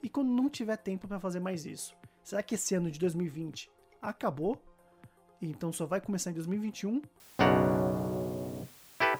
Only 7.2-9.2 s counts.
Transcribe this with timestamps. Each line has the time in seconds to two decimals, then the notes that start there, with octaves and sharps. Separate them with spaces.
7.39 B1 F#2 C#3 D4 F#5 A#5
9.00 E4 G4 A4 B4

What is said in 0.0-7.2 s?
E quando não tiver tempo para fazer mais isso? Será que esse ano de 2020 acabou? Então só vai começar em 2021?